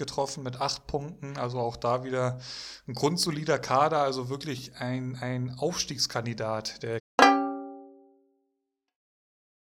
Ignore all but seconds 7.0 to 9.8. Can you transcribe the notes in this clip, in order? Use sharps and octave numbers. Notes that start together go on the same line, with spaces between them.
C#4 G4